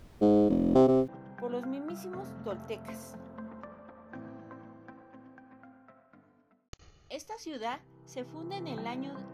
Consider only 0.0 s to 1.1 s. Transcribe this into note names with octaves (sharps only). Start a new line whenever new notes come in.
G#2
F1
C3
C3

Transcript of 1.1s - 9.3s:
por los mismísimos toltecas. Esta ciudad se funda en el año